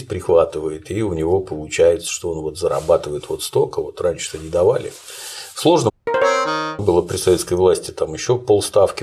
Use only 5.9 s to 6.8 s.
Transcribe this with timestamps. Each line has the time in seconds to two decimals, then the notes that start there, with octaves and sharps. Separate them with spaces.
6.07 A#4
6.14 C5
6.22 C4 A#4 C#5
6.45 D#3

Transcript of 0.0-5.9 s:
прихватывает, и у него получается, что он вот зарабатывает вот столько, вот раньше-то не давали. Сложно